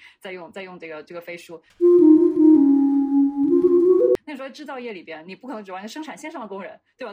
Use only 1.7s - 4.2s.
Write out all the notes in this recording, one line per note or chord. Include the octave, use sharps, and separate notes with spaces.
F4
D#4
F4
F4
D#4
C#4
D#4
F4
F#4
F4
F4
F#4
B4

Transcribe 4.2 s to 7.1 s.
那你说制造业里边，你不可能指望一个生产线上的工人，对吧？